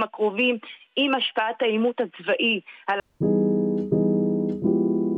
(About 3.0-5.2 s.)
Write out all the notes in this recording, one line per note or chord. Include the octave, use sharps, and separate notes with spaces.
E3 G3 B3 D#4 G#4
E3 G3 B3 D#4 G#4
F3 G#3 B3 E4 G4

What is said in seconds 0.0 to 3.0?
הקרובים עם השפעת העימות הצבאי על